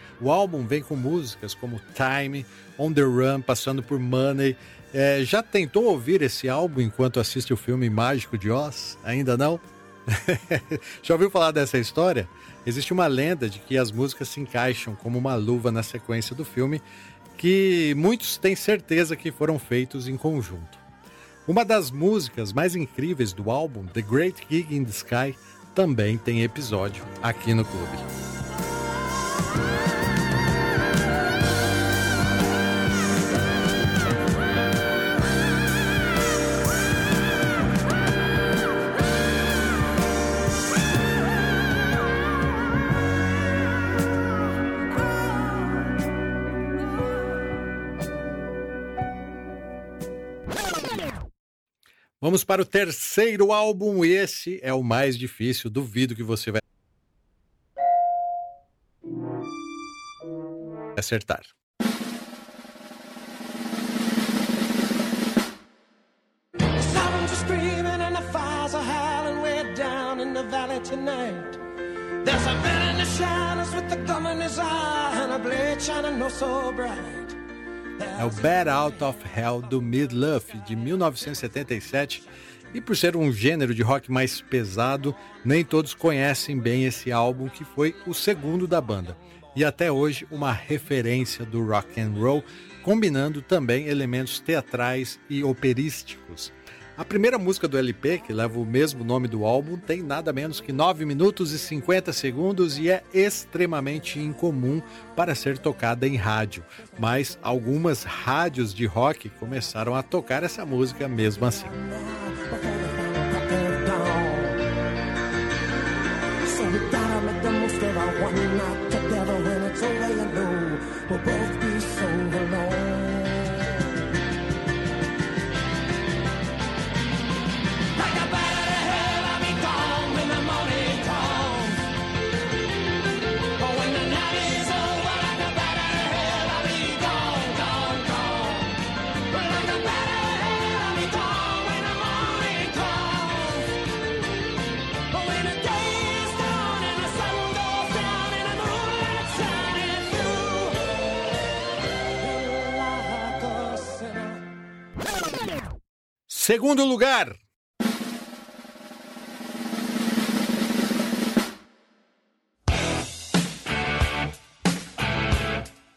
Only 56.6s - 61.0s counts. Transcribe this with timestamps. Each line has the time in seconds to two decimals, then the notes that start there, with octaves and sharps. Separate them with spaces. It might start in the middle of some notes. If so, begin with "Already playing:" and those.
57.77 C#5 F5 F#5
59.04 B2 D#3 F3 C#4 D4 E4
59.41 D6
60.20 D#3 E4 B4 D#5
60.59 D#3 A3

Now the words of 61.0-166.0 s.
acertar. É o Bad Out of Hell do Midluff de 1977 e por ser um gênero de rock mais pesado, nem todos conhecem bem esse álbum que foi o segundo da banda e até hoje uma referência do rock and roll, combinando também elementos teatrais e operísticos. A primeira música do LP, que leva o mesmo nome do álbum, tem nada menos que 9 minutos e 50 segundos e é extremamente incomum para ser tocada em rádio, mas algumas rádios de rock começaram a tocar essa música mesmo assim. Not the devil when it's all I know. We'll both be so alone. Segundo lugar.